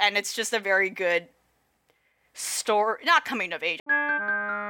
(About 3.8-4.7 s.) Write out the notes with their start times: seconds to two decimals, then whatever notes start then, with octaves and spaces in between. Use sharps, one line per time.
3.89 D4 G#6
4.09 G6
4.19 G#3
4.28 G6
4.49 F6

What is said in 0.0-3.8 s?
And it's just a very good story not coming of age.